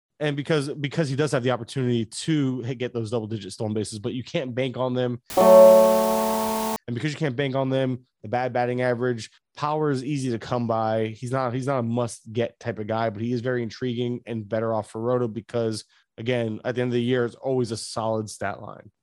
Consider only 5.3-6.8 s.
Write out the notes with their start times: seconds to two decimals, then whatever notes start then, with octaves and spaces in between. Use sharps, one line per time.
5.37 F#3 A3